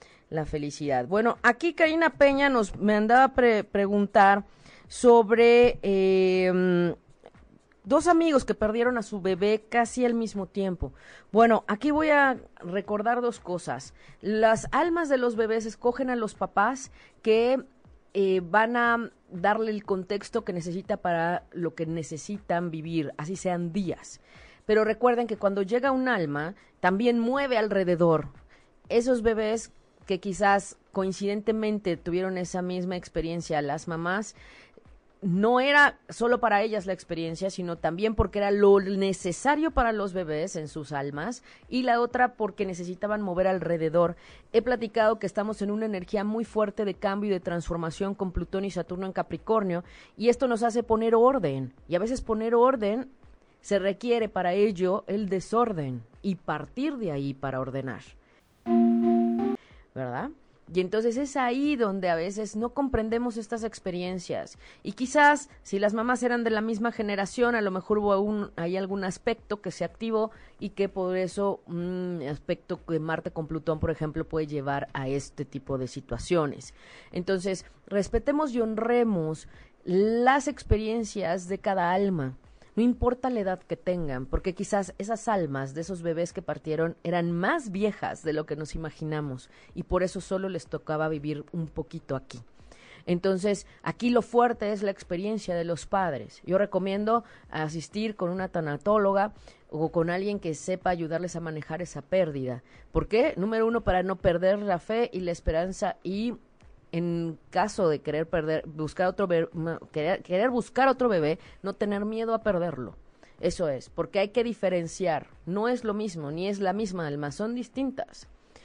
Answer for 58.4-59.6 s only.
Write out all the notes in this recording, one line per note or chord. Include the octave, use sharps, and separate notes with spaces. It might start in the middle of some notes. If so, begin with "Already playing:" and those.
A#3 F4 F5
A#3 F4 F5
C4 G4 G5